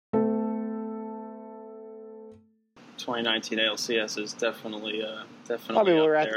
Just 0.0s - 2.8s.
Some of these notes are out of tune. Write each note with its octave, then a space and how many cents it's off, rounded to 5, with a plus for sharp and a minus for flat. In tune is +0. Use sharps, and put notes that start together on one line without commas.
A3 +0 C4 -45 A4 +0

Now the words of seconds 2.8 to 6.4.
2019 ALCS is definitely uh, definitely. I mean, we were there.